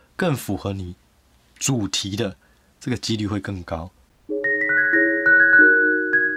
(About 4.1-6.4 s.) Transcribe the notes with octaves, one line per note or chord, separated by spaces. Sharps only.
D#4 G#4 C#5
A#6
B6
F#6
G#6
E4 G#4 C#5 A#6
F#6
G#6
F#6
D#4 F#4 A#4
G#6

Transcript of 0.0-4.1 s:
更符合你主题的这个几率会更高。